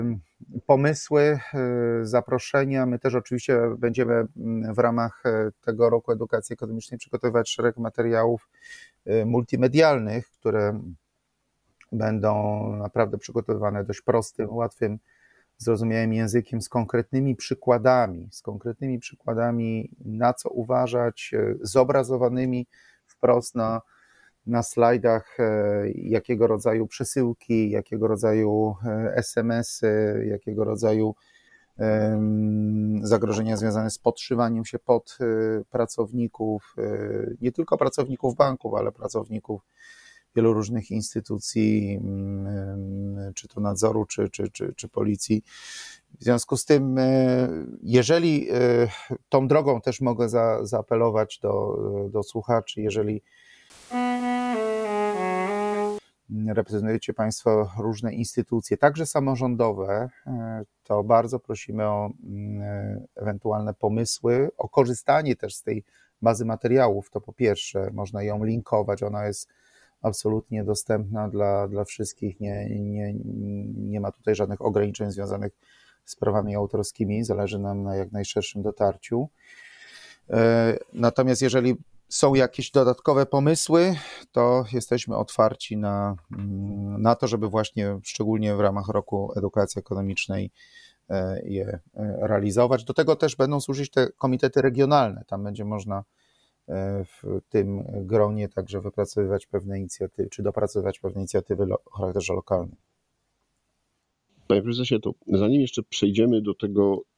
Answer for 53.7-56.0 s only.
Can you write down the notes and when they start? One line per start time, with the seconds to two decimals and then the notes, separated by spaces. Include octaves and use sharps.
53.91 B3
54.23 B3
54.54 A3
54.85 G#3
55.17 F#3
55.48 G#3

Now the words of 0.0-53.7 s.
pomysły, e, zaproszenia. My też oczywiście będziemy mm, w ramach e, tego roku edukacji ekonomicznej przygotowywać szereg materiałów e, multimedialnych, które będą naprawdę przygotowywane dość prostym, łatwym, zrozumiałym językiem, z konkretnymi przykładami, z konkretnymi przykładami, na co uważać, zobrazowanymi wprost na na slajdach, jakiego rodzaju przesyłki, jakiego rodzaju SMS-y, jakiego rodzaju zagrożenia związane z podszywaniem się pod pracowników, nie tylko pracowników banków, ale pracowników wielu różnych instytucji, czy to nadzoru, czy, czy, czy, czy policji. W związku z tym, e, jeżeli e, tą drogą też mogę za, zaapelować do, do słuchaczy, jeżeli